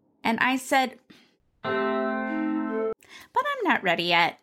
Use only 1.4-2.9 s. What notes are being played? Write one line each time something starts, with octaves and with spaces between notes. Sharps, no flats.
A3 C4 G4
D#4
A4